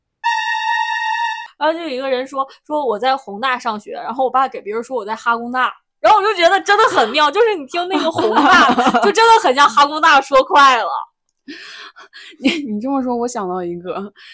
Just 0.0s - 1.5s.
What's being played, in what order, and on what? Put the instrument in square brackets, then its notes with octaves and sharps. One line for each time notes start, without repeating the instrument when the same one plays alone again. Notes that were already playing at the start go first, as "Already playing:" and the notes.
[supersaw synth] A5 A#5 A#6